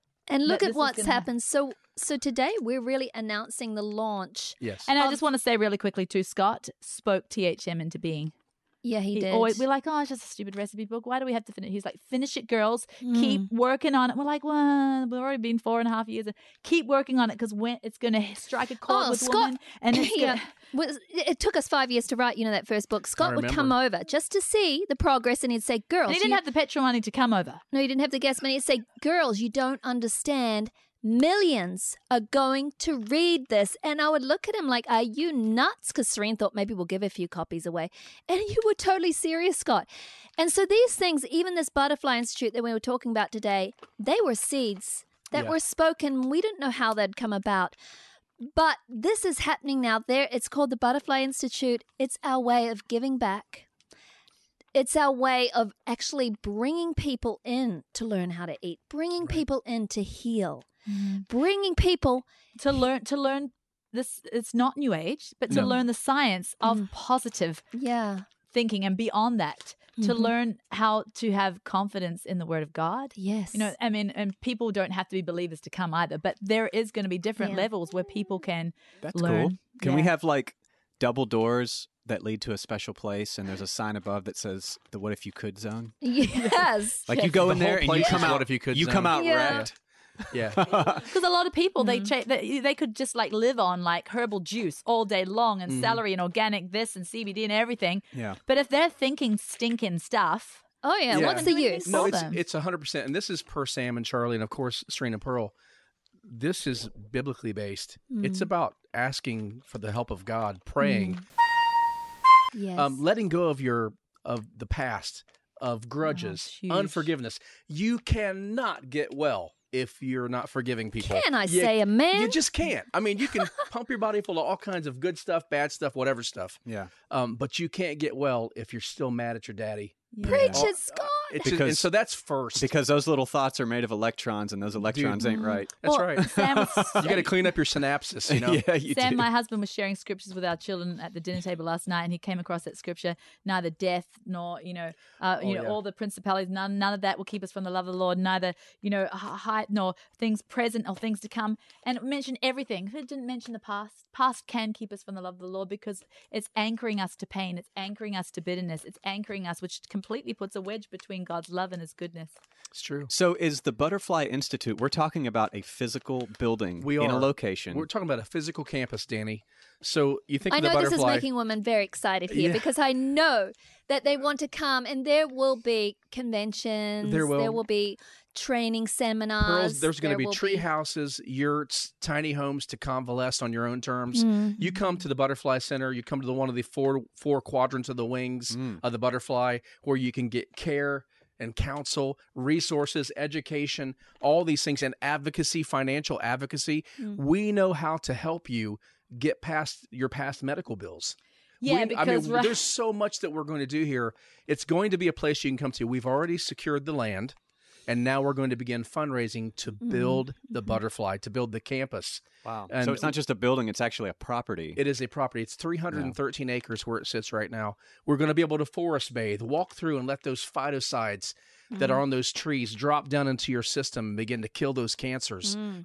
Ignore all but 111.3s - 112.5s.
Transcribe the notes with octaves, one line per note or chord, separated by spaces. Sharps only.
A#5
C6